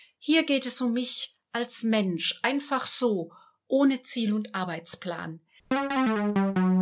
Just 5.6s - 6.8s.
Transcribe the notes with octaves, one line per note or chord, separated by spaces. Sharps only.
C4
C#4
C#4
C4
A3
G#3
G3
F#3